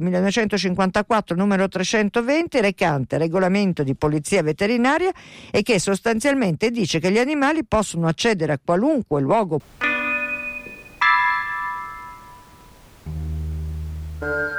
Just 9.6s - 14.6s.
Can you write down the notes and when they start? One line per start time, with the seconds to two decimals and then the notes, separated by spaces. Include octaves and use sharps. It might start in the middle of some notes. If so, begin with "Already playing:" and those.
9.81 B3 D4 D#7
11.01 B5 D6 E6 G#6 A6 C7
13.06 D#2
14.21 D3 F6 G6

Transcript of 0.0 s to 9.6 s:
1954 numero 320 recante regolamento di polizia veterinaria e che sostanzialmente dice che gli animali possono accedere a qualunque luogo